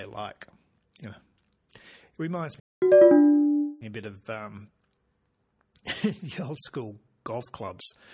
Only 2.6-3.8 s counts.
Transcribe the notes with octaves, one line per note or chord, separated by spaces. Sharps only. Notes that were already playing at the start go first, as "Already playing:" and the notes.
F#4
D5
F4
D4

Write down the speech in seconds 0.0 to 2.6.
like. You know, it reminds